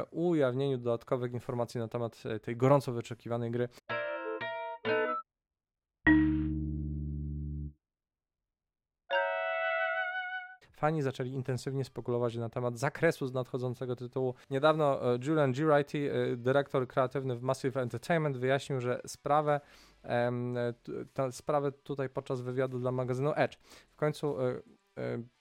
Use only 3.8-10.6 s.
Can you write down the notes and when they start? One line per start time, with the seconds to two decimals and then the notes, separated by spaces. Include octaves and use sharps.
3.89 E4 A#4 C5 D5
4.25 A4
4.41 A#4 E5
4.85 B3 C#4 D#4 A4
5.07 E6
6.07 D2 D#4
9.11 C#5 E5 F#5 A#5 G6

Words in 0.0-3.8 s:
ujawnieniu dodatkowych informacji na temat e, tej gorąco wyczekiwanej gry,